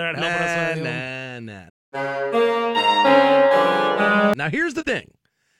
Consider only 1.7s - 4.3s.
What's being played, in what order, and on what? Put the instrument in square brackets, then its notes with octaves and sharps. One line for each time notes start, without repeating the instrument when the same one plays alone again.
[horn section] C#3
A#3
G#2 A#5
D3 C4 C#4
D3 F3 G3 G#4 B4 G#5
G3 G#3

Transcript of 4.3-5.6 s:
Now here's the thing.